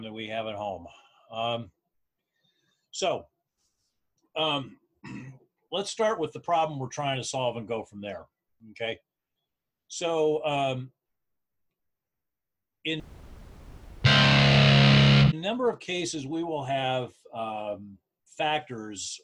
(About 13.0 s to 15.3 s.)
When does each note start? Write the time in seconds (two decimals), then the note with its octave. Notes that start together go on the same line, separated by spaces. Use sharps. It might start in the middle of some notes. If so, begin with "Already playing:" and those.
14.05 C#2 C5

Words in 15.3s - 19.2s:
a number of cases, we will have um, factors